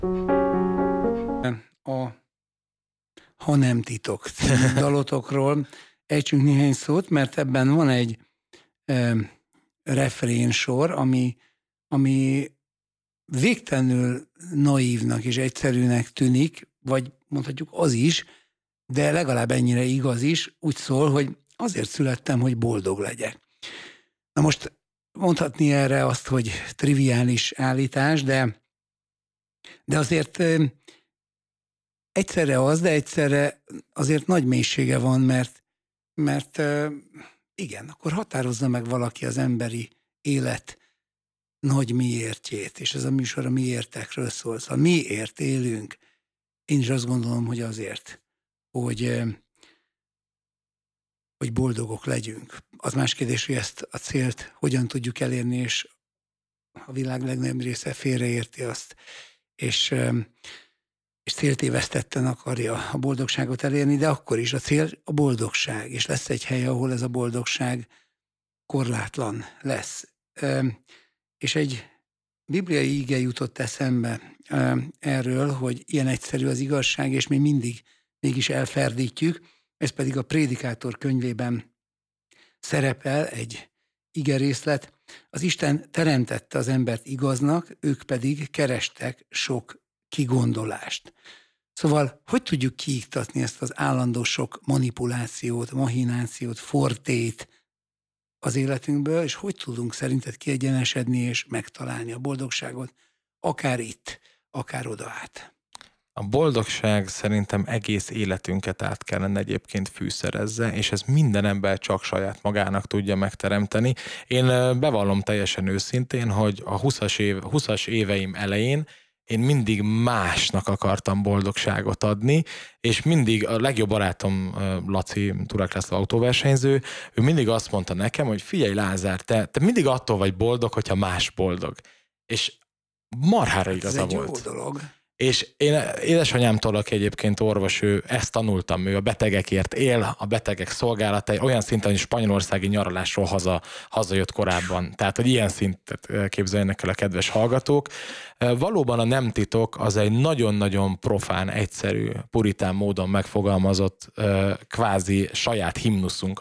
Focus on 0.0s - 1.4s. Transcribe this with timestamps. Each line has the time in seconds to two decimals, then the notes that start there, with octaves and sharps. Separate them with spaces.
0.03 F#3
0.29 C#4 G4 C#5
0.53 F#3
0.78 C#4 G4 C#5
1.04 A#3
1.28 C#4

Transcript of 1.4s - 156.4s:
a Ha nem titok dalotokról ejtsünk néhány szót, mert ebben van egy refrén sor, ami, ami végtelenül naívnak és egyszerűnek tűnik, vagy mondhatjuk az is, de legalább ennyire igaz is, úgy szól, hogy azért születtem, hogy boldog legyek. Na most mondhatni erre azt, hogy triviális állítás, de, de azért egyszerre az, de egyszerre azért nagy mélysége van, mert, mert igen, akkor határozza meg valaki az emberi élet nagy miértjét, és ez a műsor a miértekről szól. Szóval miért élünk? Én is azt gondolom, hogy azért, hogy, hogy boldogok legyünk. Az más kérdés, hogy ezt a célt hogyan tudjuk elérni, és a világ legnagyobb része félreérti azt, és, és céltévesztetten akarja a boldogságot elérni, de akkor is a cél a boldogság, és lesz egy hely, ahol ez a boldogság korlátlan lesz és egy bibliai íge jutott eszembe erről, hogy ilyen egyszerű az igazság, és mi mindig mégis elferdítjük. Ez pedig a Prédikátor könyvében szerepel egy ige részlet. Az Isten teremtette az embert igaznak, ők pedig kerestek sok kigondolást. Szóval, hogy tudjuk kiiktatni ezt az állandó sok manipulációt, mahinációt, fortét, az életünkből, és hogy tudunk szerinted kiegyenesedni és megtalálni a boldogságot, akár itt, akár oda át. A boldogság szerintem egész életünket át kellene egyébként fűszerezze, és ez minden ember csak saját magának tudja megteremteni. Én bevallom teljesen őszintén, hogy a 20-as, év, 20-as éveim elején én mindig másnak akartam boldogságot adni, és mindig a legjobb barátom Laci Turák László autóversenyző, ő mindig azt mondta nekem, hogy figyelj Lázár, te, te mindig attól vagy boldog, hogyha más boldog. És marhára igaza Ez egy volt. jó dolog. És én édesanyámtól, aki egyébként orvos, ő ezt tanultam, ő a betegekért él, a betegek szolgálata, olyan szinten, hogy spanyolországi nyaralásról haza, hazajött korábban. Tehát, hogy ilyen szintet képzeljenek el a kedves hallgatók. Valóban a nem titok az egy nagyon-nagyon profán, egyszerű, puritán módon megfogalmazott kvázi saját himnuszunk